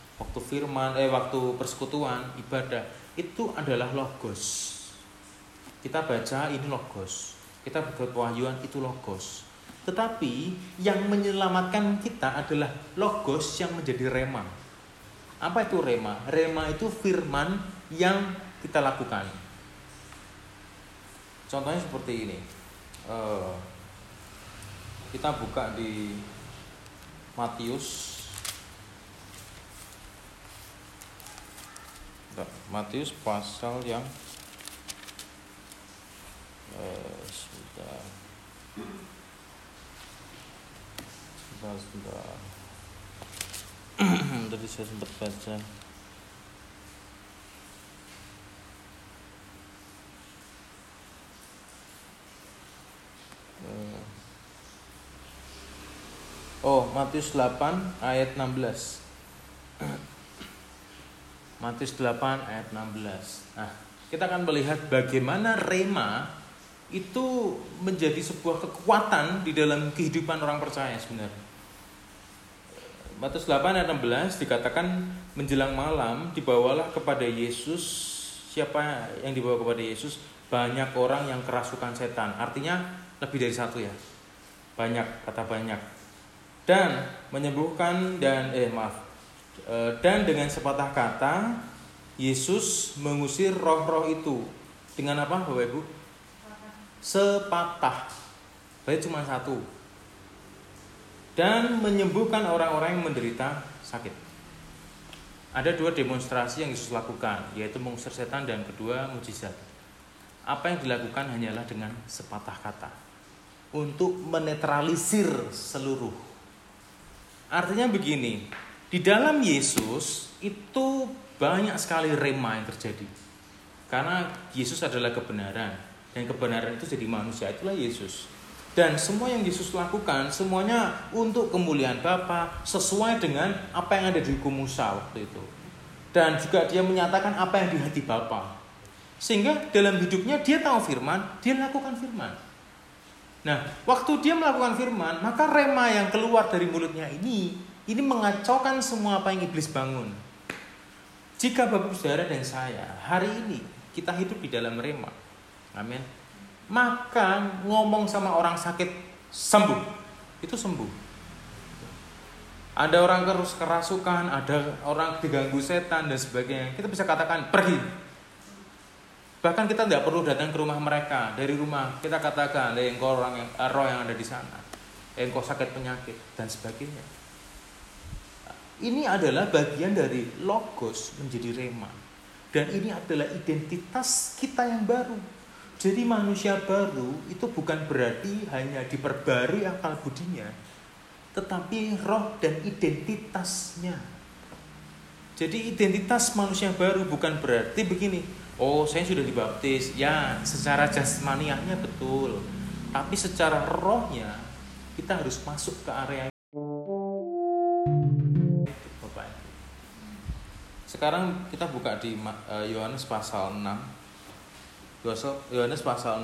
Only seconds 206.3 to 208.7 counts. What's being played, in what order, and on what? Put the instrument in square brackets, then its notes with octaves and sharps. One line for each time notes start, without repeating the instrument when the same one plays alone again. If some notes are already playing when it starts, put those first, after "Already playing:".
[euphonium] D3
G3
F4
[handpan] D3
C3
D3
F3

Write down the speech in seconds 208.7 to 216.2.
itu Bapak Ibu. Sekarang kita buka di eh, Yohanes pasal 6. Yohanes pasal